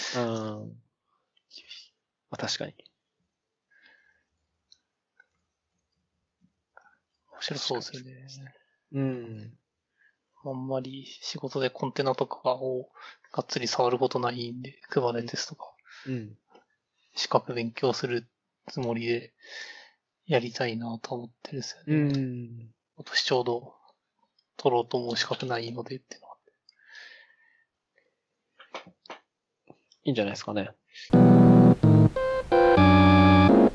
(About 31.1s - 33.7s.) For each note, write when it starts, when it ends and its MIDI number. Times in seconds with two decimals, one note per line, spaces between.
31.13 31.72 47
31.13 31.72 52
31.13 31.72 54
31.13 31.72 55
31.13 31.72 59
31.83 32.06 45
31.83 32.06 51
32.16 32.40 72
32.52 32.75 65
32.52 32.75 71
32.52 32.75 72
32.52 32.75 79
32.77 33.47 42
32.77 33.47 62
32.77 33.47 80
32.77 33.47 86
33.49 33.68 56
33.49 33.68 58
33.49 33.68 60
33.49 33.68 61
33.49 33.68 64
33.49 33.68 65